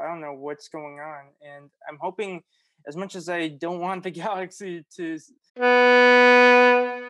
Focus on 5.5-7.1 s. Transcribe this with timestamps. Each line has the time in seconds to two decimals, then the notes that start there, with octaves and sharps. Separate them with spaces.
5.59 B3